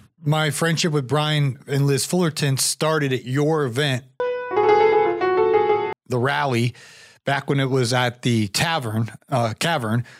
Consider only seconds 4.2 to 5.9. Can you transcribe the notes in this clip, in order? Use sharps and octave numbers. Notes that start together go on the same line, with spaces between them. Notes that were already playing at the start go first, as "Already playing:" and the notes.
Already playing: B4
F#4
G#4
A4
G#4
A4
G#4
F4
F#4
A4
G#4
G#4